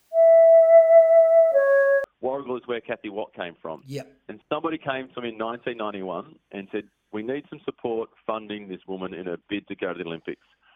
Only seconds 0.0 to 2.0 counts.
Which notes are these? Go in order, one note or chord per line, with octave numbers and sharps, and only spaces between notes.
E5
C#5